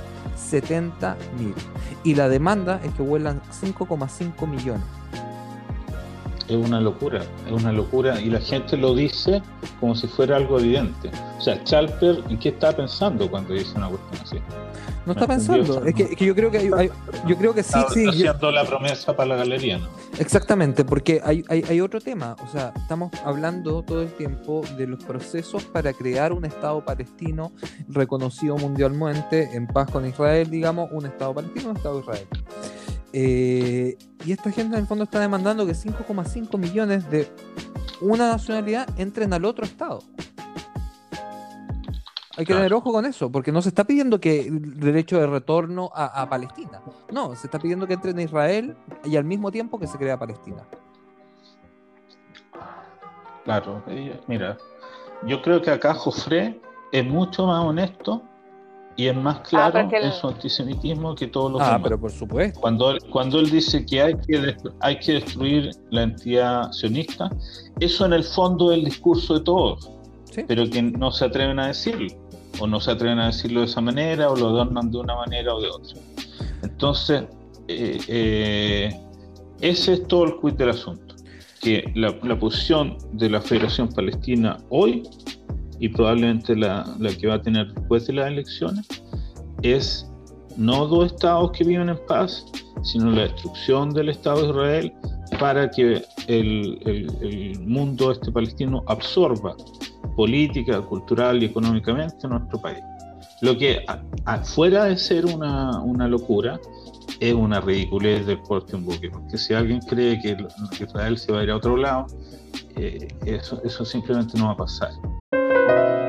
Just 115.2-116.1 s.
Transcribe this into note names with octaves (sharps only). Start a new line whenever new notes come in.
C#4 C5
C5
B4
B2 D#5
E5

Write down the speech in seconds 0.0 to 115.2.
70 mil. Y la demanda es que vuelan 5,5 millones. Es una locura, es una locura. Y la gente lo dice como si fuera algo evidente. O sea, Chalper, ¿en qué está pensando cuando dice una cuestión así? No está pensando. Es que, yo creo que hay, yo creo que sí, sí. haciendo la promesa para la galería, ¿no? Exactamente, porque hay, hay, otro tema. O sea, estamos hablando todo el tiempo de los procesos para crear un Estado palestino reconocido mundialmente en paz con Israel, digamos, un Estado palestino, un Estado de Israel. Eh, y esta gente en el fondo está demandando que 5,5 millones de una nacionalidad entren al otro Estado. Hay que tener ojo con eso, porque no se está pidiendo que el derecho de retorno a, Palestina. No, se está pidiendo que entre en Israel y al mismo tiempo que se crea Palestina. Claro, mira, yo creo que acá Jofre es mucho más honesto y es más ah, claro en su antisemitismo que todos los ah, pero por supuesto. Cuando, cuando él dice que hay que, hay que destruir la entidad sionista, eso en el fondo es el discurso de todos, pero que no se atreven a decirlo o no se atreven a decirlo de esa manera, o lo adornan de una manera o de otra. Entonces, eh, eh, ese es todo el quid del asunto, que la, posición de la Federación Palestina hoy, y probablemente la, que va a tener después de las elecciones, es no dos estados que viven en paz, sino la destrucción del Estado de Israel para que el, el mundo este palestino absorba política, cultural y económicamente en nuestro país. Lo que, fuera de ser una, una locura, es una ridiculez del porte un buque, porque si alguien cree que Israel se va a ir a otro lado, eh, eso, eso simplemente no va a pasar.